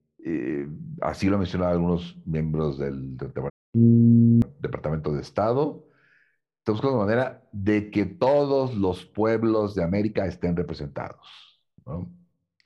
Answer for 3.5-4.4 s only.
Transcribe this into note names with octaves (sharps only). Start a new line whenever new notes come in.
A#2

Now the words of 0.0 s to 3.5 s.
eh, así lo mencionaban algunos miembros del, del,